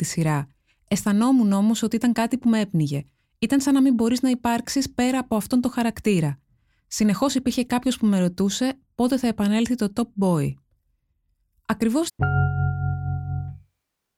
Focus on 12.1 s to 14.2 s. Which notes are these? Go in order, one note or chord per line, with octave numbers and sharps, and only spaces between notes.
G#1 F#2 C#3 F#5 F6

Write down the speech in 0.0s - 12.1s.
σειρά. Αισθανόμουν όμως ότι ήταν κάτι που με έπνιγε. Ήταν σαν να μην μπορείς να υπάρξεις πέρα από αυτόν τον χαρακτήρα. Συνεχώς υπήρχε κάποιος που με ρωτούσε πότε θα επανέλθει το Top Boy. Ακριβώς